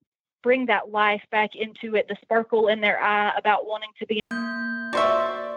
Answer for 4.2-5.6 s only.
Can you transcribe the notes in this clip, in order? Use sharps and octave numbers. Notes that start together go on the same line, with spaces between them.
A#3 G6
F#4 C5 D5 E5 C6 C#6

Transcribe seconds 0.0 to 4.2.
bring that life back into it, the sparkle in their eye about wanting to be